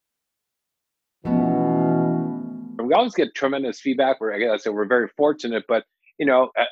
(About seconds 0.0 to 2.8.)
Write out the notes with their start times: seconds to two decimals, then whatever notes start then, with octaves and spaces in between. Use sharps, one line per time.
1.25 B2 E3 F3 A3 B3 C#4 F#4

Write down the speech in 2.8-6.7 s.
And we always get tremendous feedback. Where I guess we're very fortunate, but you know,